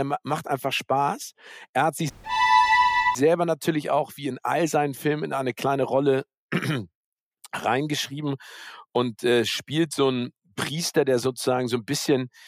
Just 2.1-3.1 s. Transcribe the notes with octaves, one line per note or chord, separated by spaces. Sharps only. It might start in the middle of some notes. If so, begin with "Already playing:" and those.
A5 B5